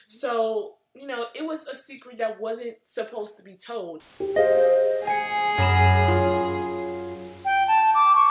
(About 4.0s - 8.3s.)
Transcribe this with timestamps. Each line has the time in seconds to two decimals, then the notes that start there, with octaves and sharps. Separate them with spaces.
4.20 G4
4.36 G#4 C5 D#5 F5
5.07 G#4 G#5 C#7
5.58 F#2 B5 E7
6.08 F4
7.45 G5
7.68 A5
7.95 D6
8.15 C#6